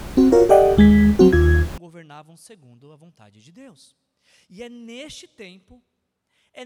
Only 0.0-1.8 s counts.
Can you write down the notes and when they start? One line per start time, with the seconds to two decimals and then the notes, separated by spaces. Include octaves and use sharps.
0.17 C4 F#4
0.32 F4 F#4 A#4 C#5
0.49 G4 A4 D5 D#5 F#5 G5
0.77 D#2 G#3 G#6 B6
1.19 F#3 C4 F#4
1.33 D#2 F4 G#6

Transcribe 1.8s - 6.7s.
governavam segundo a vontade de Deus. E é neste tempo, é